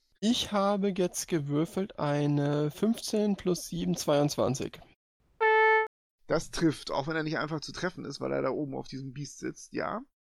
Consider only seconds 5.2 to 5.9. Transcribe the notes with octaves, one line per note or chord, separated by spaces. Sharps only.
A4